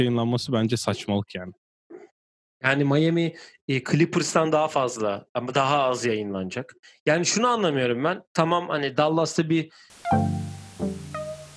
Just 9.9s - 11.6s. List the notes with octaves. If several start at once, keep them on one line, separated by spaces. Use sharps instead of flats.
F5
G2 D3 F3 A3 G5
F2 D3 G3
D#5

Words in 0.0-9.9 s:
yayınlanması bence saçmalık yani. Yani Miami e, Clippers'tan daha fazla ama daha az yayınlanacak. Yani şunu anlamıyorum ben. Tamam hani Dallas'ta bir